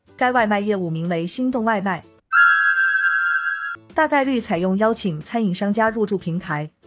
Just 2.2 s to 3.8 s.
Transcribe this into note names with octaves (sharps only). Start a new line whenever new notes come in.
E6 F6 G6 G#6